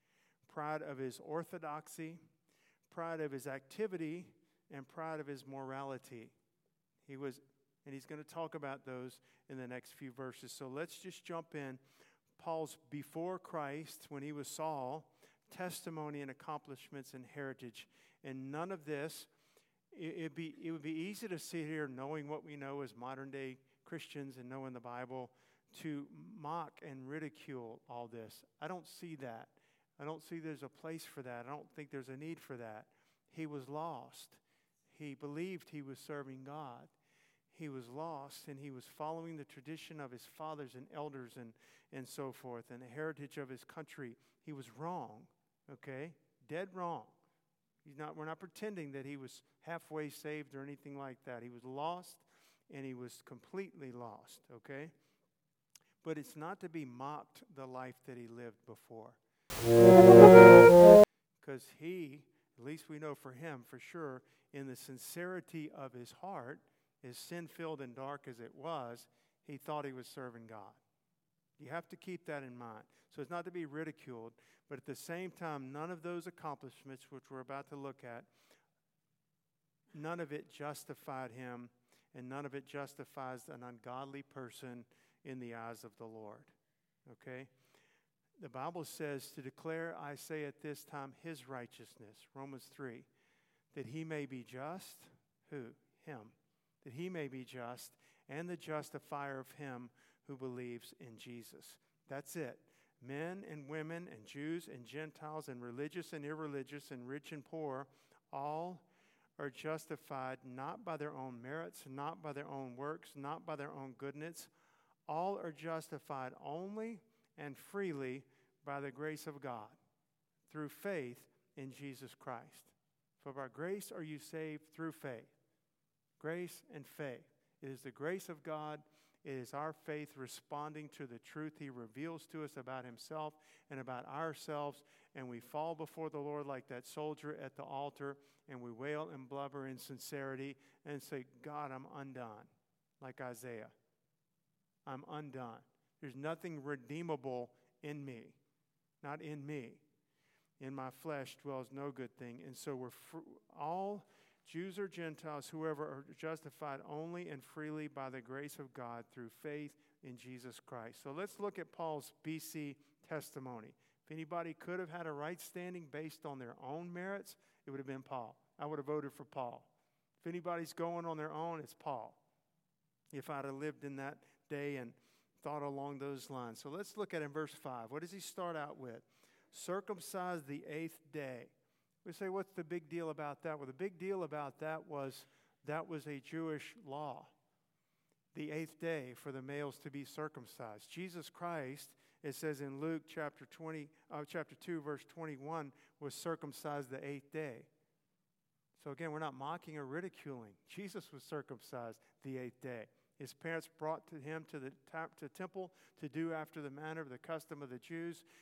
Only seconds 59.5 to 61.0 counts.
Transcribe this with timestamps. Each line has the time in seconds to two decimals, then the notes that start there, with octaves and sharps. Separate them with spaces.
59.59 A#2
59.78 F#3
59.94 A#2 F4
60.07 F#4
60.12 F#3
60.20 G#4
60.29 A#2 A#4
60.46 F3
60.64 F3
60.80 G#3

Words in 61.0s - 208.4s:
Because he, at least we know for him for sure, in the sincerity of his heart, as sin filled and dark as it was, he thought he was serving God. You have to keep that in mind. So it's not to be ridiculed, but at the same time, none of those accomplishments, which we're about to look at, none of it justified him, and none of it justifies an ungodly person in the eyes of the Lord. Okay? The Bible says to declare, I say at this time, his righteousness, Romans 3, that he may be just. Who? Him. That he may be just and the justifier of him who believes in Jesus. That's it. Men and women and Jews and Gentiles and religious and irreligious and rich and poor all are justified not by their own merits, not by their own works, not by their own goodness. All are justified only and freely by the grace of God through faith in Jesus Christ. For by grace are you saved through faith. Grace and faith. It is the grace of God. It is our faith responding to the truth He reveals to us about Himself and about ourselves. And we fall before the Lord like that soldier at the altar and we wail and blubber in sincerity and say, God, I'm undone, like Isaiah. I'm undone. There's nothing redeemable in me, not in me. In my flesh dwells no good thing. And so we're fr- all Jews or Gentiles, whoever are justified only and freely by the grace of God through faith in Jesus Christ. So let's look at Paul's BC testimony. If anybody could have had a right standing based on their own merits, it would have been Paul. I would have voted for Paul. If anybody's going on their own, it's Paul. If I'd have lived in that day and thought along those lines. So let's look at in verse 5. What does he start out with? Circumcised the eighth day. We say, what's the big deal about that? Well, the big deal about that was that was a Jewish law. The eighth day for the males to be circumcised. Jesus Christ, it says in Luke chapter 20, uh, chapter 2, verse 21, was circumcised the eighth day. So again, we're not mocking or ridiculing. Jesus was circumcised the eighth day. His parents brought to him to the to temple to do after the manner of the custom of the Jews,